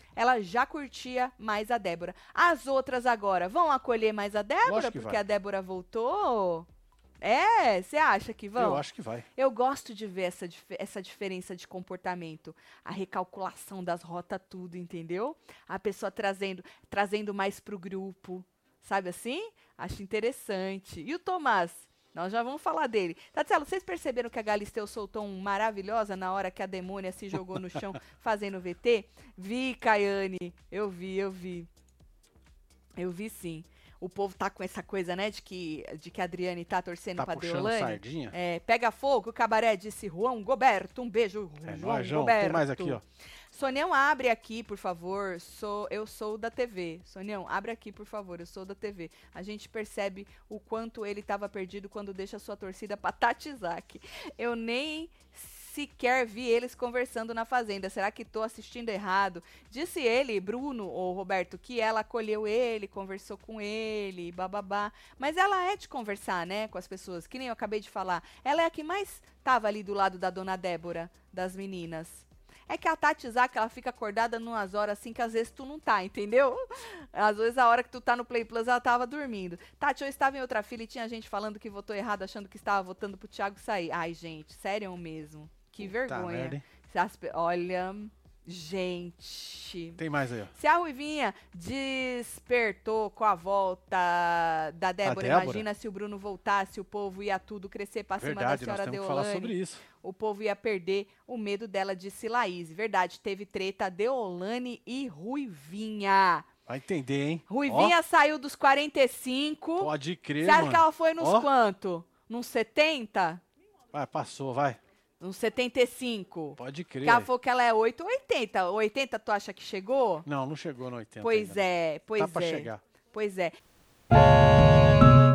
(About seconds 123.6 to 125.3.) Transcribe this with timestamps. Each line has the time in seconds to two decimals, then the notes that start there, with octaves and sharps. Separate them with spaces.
124.11 G1 C#2 A#2 G#3 C#5 F5 A5
124.58 D#3 D#4
125.01 C3 B3 E6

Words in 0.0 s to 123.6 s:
ela já curtia mais a Débora. As outras agora vão acolher mais a Débora, porque vai. a Débora voltou? É, você acha que vão? Eu acho que vai. Eu gosto de ver essa, dif- essa diferença de comportamento, a recalculação das rotas, tudo, entendeu? A pessoa trazendo, trazendo mais pro grupo, sabe assim? Acho interessante. E o Tomás? Nós já vamos falar dele. Tatielo, vocês perceberam que a Galisteu soltou um maravilhosa na hora que a demônia se jogou no chão fazendo VT? Vi, Caiane. Eu vi, eu vi. Eu vi sim. O povo tá com essa coisa, né, de que, de que a Adriane tá torcendo Tá pra Deolane. sardinha? É, pega fogo, o cabaré disse Juan Goberto. Um beijo, É João nóis, João. Goberto. Tem mais aqui, ó. Sonião, abre aqui, por favor. Sou, eu sou da TV. Sonião, abre aqui, por favor. Eu sou da TV. A gente percebe o quanto ele estava perdido quando deixa a sua torcida pra Tatizak. Eu nem sequer vi eles conversando na fazenda. Será que tô assistindo errado? Disse ele, Bruno ou Roberto, que ela acolheu ele, conversou com ele, bababá. Mas ela é de conversar, né, com as pessoas, que nem eu acabei de falar. Ela é a que mais tava ali do lado da dona Débora, das meninas. É que a Tati Zaka, ela fica acordada numas horas assim que às vezes tu não tá, entendeu? Às vezes a hora que tu tá no Play Plus, ela tava dormindo. Tati, eu estava em outra fila e tinha gente falando que votou errado, achando que estava votando pro Thiago sair. Ai, gente, sério mesmo. Que vergonha. As pe- Olha, gente. Tem mais aí, ó. Se a Ruivinha despertou com a volta da Débora, Débora? imagina se o Bruno voltasse, o povo ia tudo crescer pra cima da Verdade, nós senhora temos que Deolane. falar sobre isso. O povo ia perder o medo dela, disse Laís. Verdade, teve treta Deolane e Ruivinha. Vai entender, hein? Ruivinha saiu dos 45. Ó, pode crer, acha mano. que ela foi nos Ó. quanto? Nos 70? Vai, passou, vai. Nos 75? Pode crer. Que ela falou que ela é 8 ou 80. 80 tu acha que chegou? Não, não chegou no 80 Pois ainda. é, pois Tá pra é. chegar. Pois é.